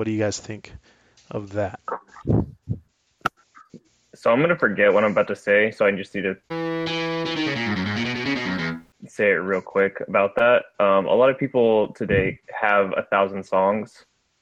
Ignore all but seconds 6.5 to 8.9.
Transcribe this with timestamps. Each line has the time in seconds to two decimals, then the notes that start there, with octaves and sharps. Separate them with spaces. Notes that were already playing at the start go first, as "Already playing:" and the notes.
Already playing: E3
6.87 E3
7.26 E3
7.37 D#3
7.46 C#3
7.56 A#2
7.66 G#2
7.76 F#2
7.86 G#2
7.96 A#2
8.05 B2
8.15 B2
8.25 C#3
8.36 B2
8.45 F#2
8.58 E2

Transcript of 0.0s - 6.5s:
What do you guys think of that? So I'm gonna forget what I'm about to say, so I just need to